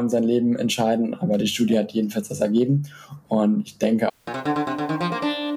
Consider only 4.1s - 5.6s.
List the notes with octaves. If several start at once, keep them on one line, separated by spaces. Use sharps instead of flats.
A#2
C3
D3
D3
C3
D3
D#3
F3
A#3
D4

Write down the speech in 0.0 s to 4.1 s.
und sein Leben entscheiden, aber die Studie hat jedenfalls das ergeben. Und ich denke